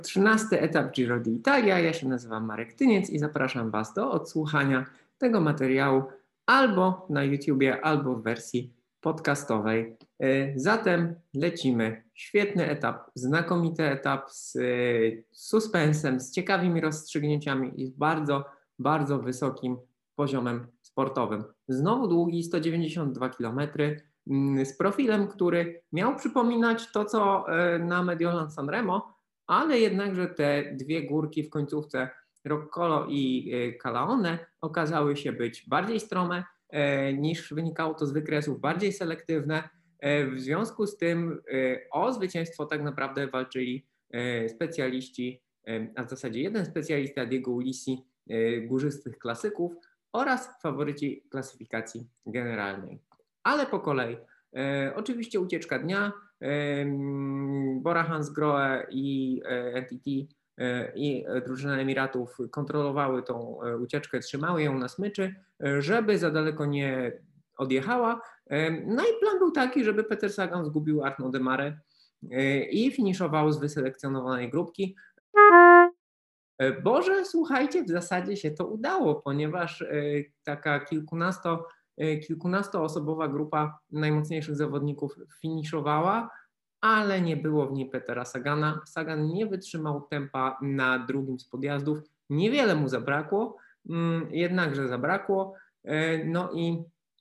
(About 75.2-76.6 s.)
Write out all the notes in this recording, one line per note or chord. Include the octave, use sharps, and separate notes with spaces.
G#4
F4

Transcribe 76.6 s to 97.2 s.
Boże, słuchajcie, w zasadzie się to udało, ponieważ taka kilkunasto kilkunastoosobowa grupa najmocniejszych zawodników finiszowała, ale nie było w niej Petera Sagana. Sagan nie wytrzymał tempa na drugim z podjazdów. Niewiele mu zabrakło, mm, jednakże zabrakło. E, no i